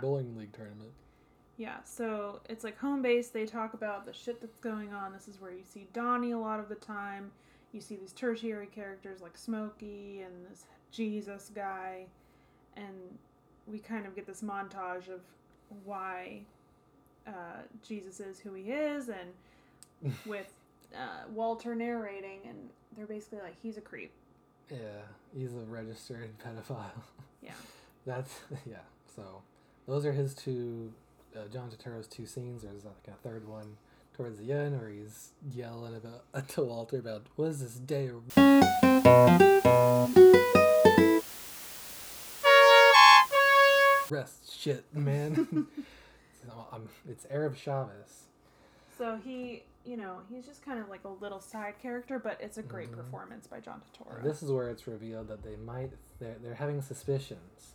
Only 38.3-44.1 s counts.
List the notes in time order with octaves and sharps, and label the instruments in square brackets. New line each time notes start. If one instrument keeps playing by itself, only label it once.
[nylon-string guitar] C#4
F#5
C4
B2
F3
G4
B2
F#4
B4
D#5
A4
E4
[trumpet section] A#4 C#5
G#5 A5 C6 C#6
C#5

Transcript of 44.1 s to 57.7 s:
rest shit, man. so, um, it's Arab Chavez. So he, you know, he's just kind of like a little side character, but it's a great Mhm. performance by John Turturro. This is where it's revealed that they might they're they're having suspicions.